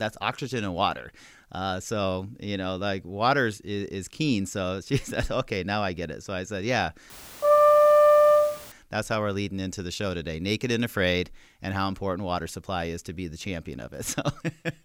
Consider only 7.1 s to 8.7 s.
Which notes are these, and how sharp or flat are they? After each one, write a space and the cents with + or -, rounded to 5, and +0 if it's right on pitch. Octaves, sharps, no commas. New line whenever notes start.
D5 +20